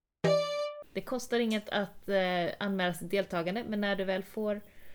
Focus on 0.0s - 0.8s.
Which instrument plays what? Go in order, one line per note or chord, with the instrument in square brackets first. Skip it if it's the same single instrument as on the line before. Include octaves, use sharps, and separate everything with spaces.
[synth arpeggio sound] E3 G4 D#5 [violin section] D5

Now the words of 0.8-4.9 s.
Det kostar inget att eh, anmäla sig deltagande, men när du väl får